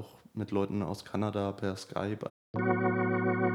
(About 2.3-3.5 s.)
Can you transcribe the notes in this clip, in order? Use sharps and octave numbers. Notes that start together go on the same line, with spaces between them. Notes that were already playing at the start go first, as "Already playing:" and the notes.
A2 F#3 B3 F#4